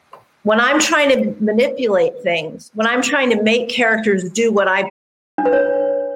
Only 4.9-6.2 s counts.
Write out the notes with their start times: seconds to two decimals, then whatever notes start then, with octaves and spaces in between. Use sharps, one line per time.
5.38 D4
5.45 B4
5.53 C#5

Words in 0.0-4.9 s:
when I'm trying to manipulate things, when I'm trying to make characters do what I